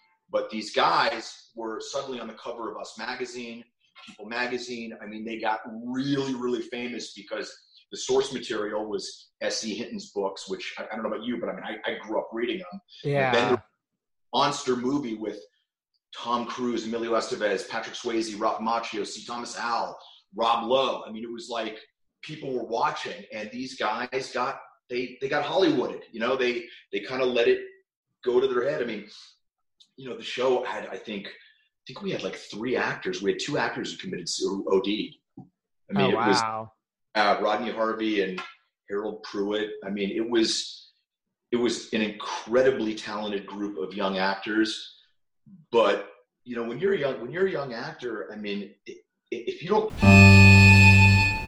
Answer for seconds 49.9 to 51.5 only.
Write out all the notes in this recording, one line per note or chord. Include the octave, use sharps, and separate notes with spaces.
G2 A5 D#7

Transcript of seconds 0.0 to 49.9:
but these guys were suddenly on the cover of Us Magazine, People Magazine. I mean, they got really, really famous because the source material was S.E. Hinton's books, which I, I, don't know about you, but I mean, I, I grew up reading them. Yeah. then the monster movie with Tom Cruise, Emilio Estevez, Patrick Swayze, Ralph Macchio, C. Thomas Howell, Rob Lowe. I mean, it was like people were watching, and these guys got they they got Hollywooded. You know, they they kind of let it go to their head. I mean, you know, the show had I think I think we had like three actors. We had two actors who committed OD. I mean, oh, wow. it was uh, Rodney Harvey and Harold Pruett. I mean, it was it was an incredibly talented group of young actors. But you know, when you're a young when you're a young actor, I mean, if you don't